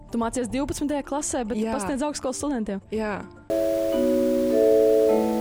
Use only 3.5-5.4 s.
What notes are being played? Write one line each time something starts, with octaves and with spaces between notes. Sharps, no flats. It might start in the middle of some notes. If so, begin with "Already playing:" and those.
Already playing: E4 G#4 C#5 E5
B3 D#4 F#4 C#5
D#4 A4 C#5 E5
A3 E4 B4 D#5 F#5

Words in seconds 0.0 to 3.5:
Tu mācies 12. klasē, bet pasniedz augstskolas studentiem? Jā.